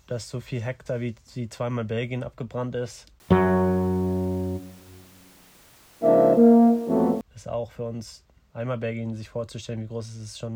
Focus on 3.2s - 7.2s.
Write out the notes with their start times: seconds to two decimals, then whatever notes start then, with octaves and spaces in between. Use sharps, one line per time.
3.30 F#2 F#3
6.03 C#2 F3 A#3 D4 D#4 E5
6.37 A#3
6.88 F2 A2 E3 F#3 A3 B3